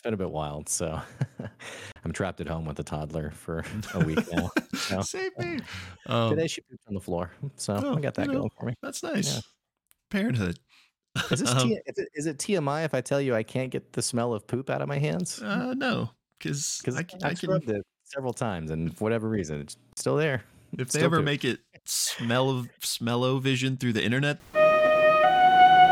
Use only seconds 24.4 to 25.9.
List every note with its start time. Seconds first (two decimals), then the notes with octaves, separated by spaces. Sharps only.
24.56 D#5
24.89 D#5
25.23 F#5